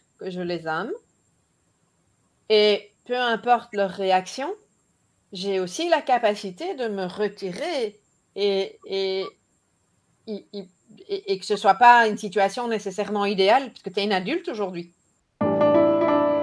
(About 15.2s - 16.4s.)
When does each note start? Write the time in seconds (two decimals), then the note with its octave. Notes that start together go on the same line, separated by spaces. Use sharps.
15.41 A2 E3 G3 D4
15.61 D4
15.74 E4
16.01 E4
16.08 D4